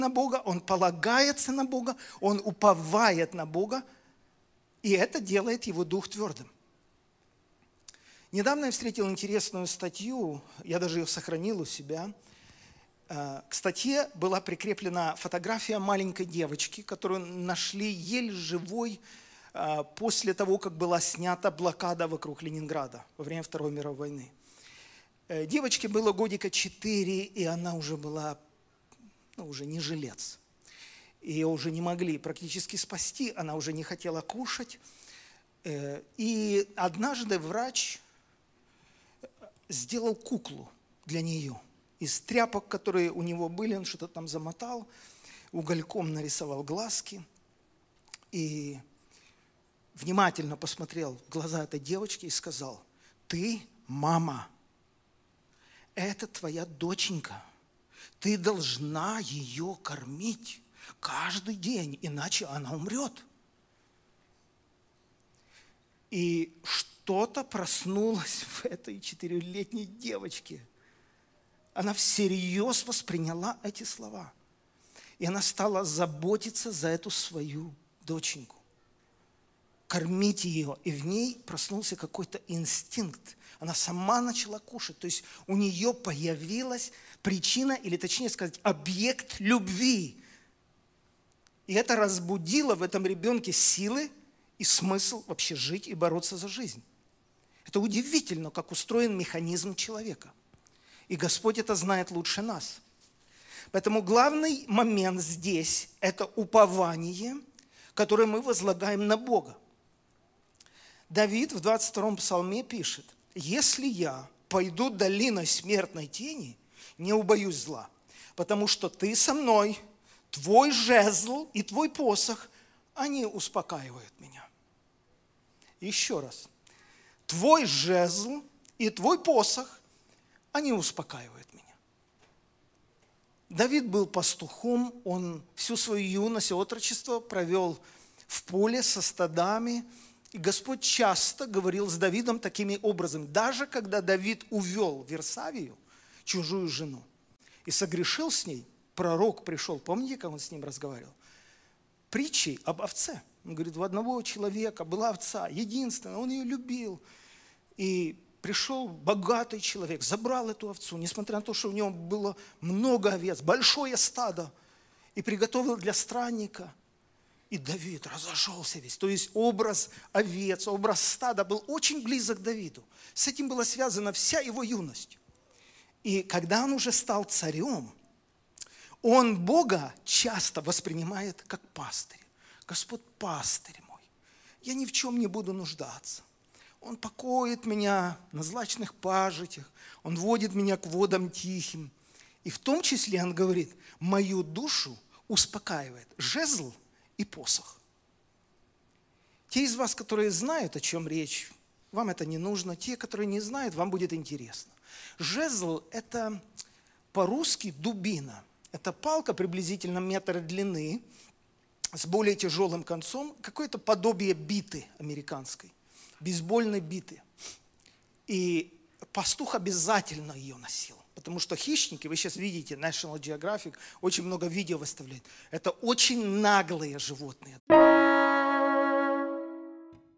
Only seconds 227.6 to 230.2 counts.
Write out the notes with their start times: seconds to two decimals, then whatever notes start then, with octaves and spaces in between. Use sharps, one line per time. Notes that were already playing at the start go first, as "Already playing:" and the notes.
227.70 C#4 E4 D#5 A#5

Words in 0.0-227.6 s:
на Бога, он полагается на Бога, он уповает на Бога, и это делает его дух твердым. Недавно я встретил интересную статью, я даже ее сохранил у себя. Э, к статье была прикреплена фотография маленькой девочки, которую нашли еле живой после того, как была снята блокада вокруг Ленинграда во время Второй мировой войны. Э, девочке было годика 4, и она уже была, ну, уже не жилец. Ее уже не могли практически спасти, она уже не хотела кушать. И однажды врач сделал куклу для нее. Из тряпок, которые у него были, он что-то там замотал, угольком нарисовал глазки и внимательно посмотрел в глаза этой девочки и сказал, ты мама, это твоя доченька, ты должна ее кормить каждый день, иначе она умрет. И что что-то проснулось в этой четырехлетней девочке. Она всерьез восприняла эти слова. И она стала заботиться за эту свою доченьку. Кормить ее. И в ней проснулся какой-то инстинкт. Она сама начала кушать. То есть у нее появилась причина, или точнее сказать, объект любви. И это разбудило в этом ребенке силы и смысл вообще жить и бороться за жизнь. Это удивительно, как устроен механизм человека. И Господь это знает лучше нас. Поэтому главный момент здесь– это упование, которое мы возлагаем на Бога. Давид в 22-м псалме пишет, «Если я пойду долиной смертной тени, не убоюсь зла, потому что ты со мной, твой жезл и твой посох, они успокаивают меня». Еще раз– твой жезл и твой посох, они успокаивают меня. Давид был пастухом, он всю свою юность и отрочество провел в поле со стадами, и Господь часто говорил с Давидом такими образами. Даже когда Давид увел Версавию, чужую жену, и согрешил с ней, пророк пришел, помните, как он с ним разговаривал? Притчей об овце. Он говорит, у одного человека была овца, единственная, он ее любил– и пришел богатый человек, забрал эту овцу, несмотря на то, что у него было много овец, большое стадо, и приготовил для странника. И Давид разошелся весь. То есть образ овец, образ стада был очень близок к Давиду. С этим была связана вся его юность. И когда он уже стал царем, он Бога часто воспринимает как пастырь. Господь пастырь мой, я ни в чем не буду нуждаться. Он покоит меня на злачных пажитях, Он водит меня к водам тихим. И в том числе Он говорит, мою душу успокаивает жезл и посох. Те из вас, которые знают, о чем речь, вам это не нужно. Те, которые не знают, вам будет интересно. Жезл– это по-русски дубина. Это палка приблизительно метр длины, с более тяжелым концом, какое-то подобие биты американской бейсбольной биты. И пастух обязательно ее носил. Потому что хищники, вы сейчас видите, National Geographic очень много видео выставляет. Это очень наглые животные,